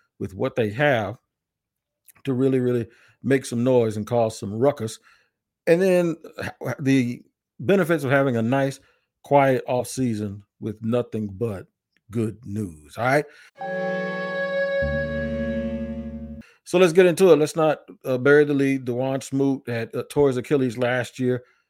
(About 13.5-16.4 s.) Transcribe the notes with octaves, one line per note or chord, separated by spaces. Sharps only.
E3 F#3 A4 C#5 G5
D2 F3 A3 A#3